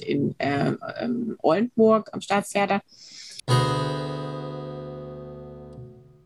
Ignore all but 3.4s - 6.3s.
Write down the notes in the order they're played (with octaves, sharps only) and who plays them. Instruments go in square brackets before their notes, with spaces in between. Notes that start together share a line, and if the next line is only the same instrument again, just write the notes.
[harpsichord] D2 B3 G#4 C5 A#5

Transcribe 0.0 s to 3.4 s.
in äh, ähm, Oldenburg am Staatstheater.